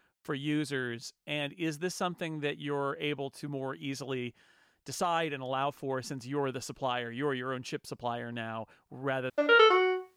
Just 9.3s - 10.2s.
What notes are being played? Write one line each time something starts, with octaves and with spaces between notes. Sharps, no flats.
D4
A#4
A4
F#4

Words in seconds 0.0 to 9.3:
for users? And is this something that you're able to more easily? Decide and allow for since you're the supplier, you're your own chip supplier now, rather